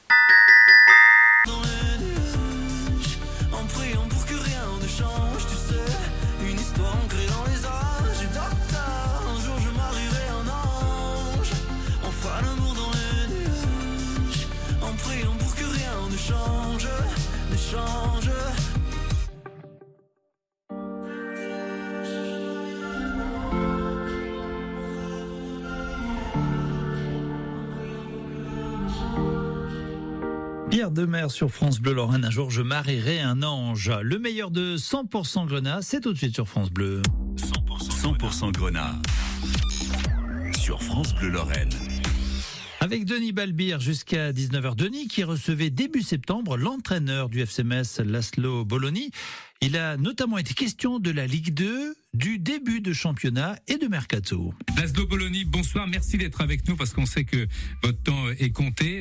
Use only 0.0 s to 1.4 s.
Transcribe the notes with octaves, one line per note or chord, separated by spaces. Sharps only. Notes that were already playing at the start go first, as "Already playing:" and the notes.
A#5 D#6 F#6 A6 B6
G#6 A#6
A6 B6
A6 B6
A#5 D#6 G6 A#6 C7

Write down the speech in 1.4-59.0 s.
dans les nuages. En priant pour que rien ne change, tu sais. Une histoire ancrée dans les âges. Docteur, un jour je marierai un ange. On fera l'amour dans les nuages. En priant pour que rien ne change, ne change. Pierre Demer sur France Bleu Lorraine. Un jour, je marierai un ange. Le meilleur de 100% Grenat, c'est tout de suite sur France Bleu. 100% Grenat. Sur France Bleu Lorraine. Avec Denis Balbir jusqu'à 19h. Denis qui recevait début septembre l'entraîneur du FCMS Laszlo Bologna. Il a notamment été question de la Ligue 2, du début de championnat et de mercato. Laszlo Bologna, bonsoir, merci d'être avec nous parce qu'on sait que votre temps est compté.